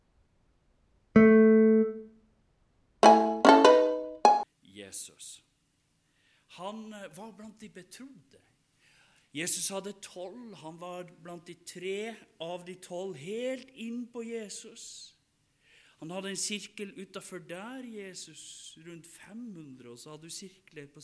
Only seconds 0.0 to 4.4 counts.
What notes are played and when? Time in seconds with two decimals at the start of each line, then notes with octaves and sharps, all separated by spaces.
1.16 A3
3.03 A3 E4 G#5
3.45 C#4 E4 A4
3.64 D#4 B4
4.25 G#5